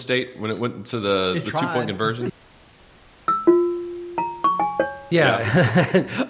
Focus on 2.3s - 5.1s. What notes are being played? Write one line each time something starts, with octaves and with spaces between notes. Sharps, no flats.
E6
F4
A#5
C#6
G#5
C#5